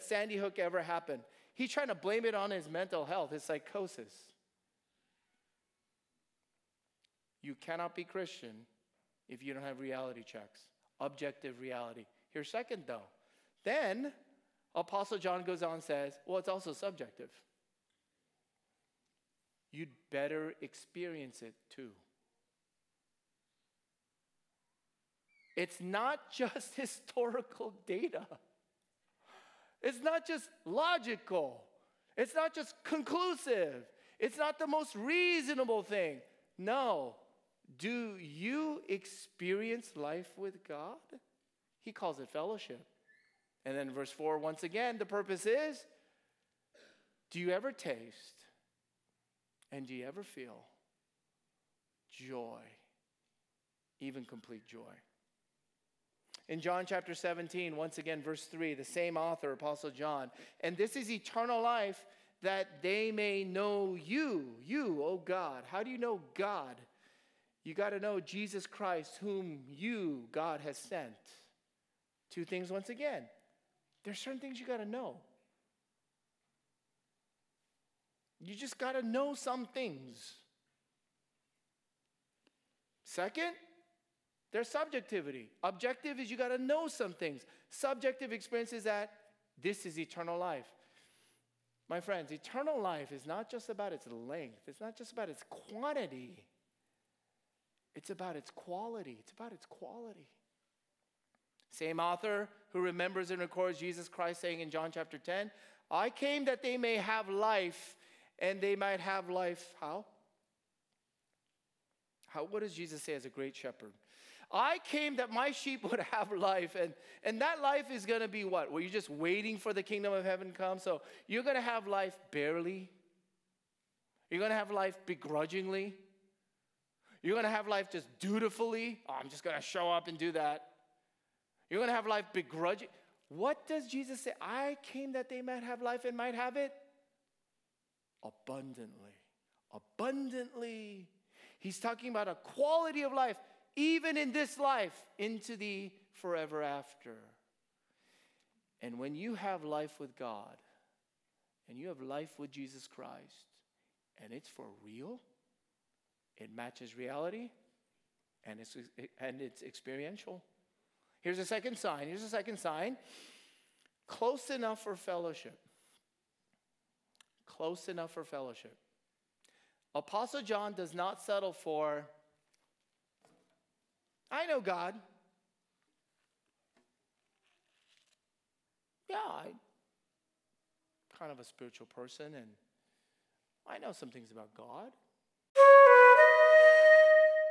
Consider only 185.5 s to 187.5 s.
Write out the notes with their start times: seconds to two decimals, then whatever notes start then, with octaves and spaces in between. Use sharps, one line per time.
185.57 C#5
185.86 B4
186.17 D#5